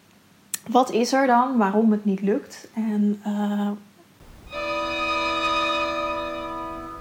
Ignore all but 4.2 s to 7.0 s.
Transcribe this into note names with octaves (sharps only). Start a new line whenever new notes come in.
B3 E4 D5 D#6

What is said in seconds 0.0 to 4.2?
wat is er dan waarom het niet lukt? En uh,